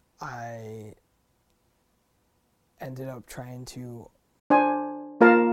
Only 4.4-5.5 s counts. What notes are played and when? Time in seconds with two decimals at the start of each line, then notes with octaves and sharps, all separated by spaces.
4.50 D4 C5 G#5
5.21 A#3 F4 A#4 F5 A5 A#5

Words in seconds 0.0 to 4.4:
I ended up trying to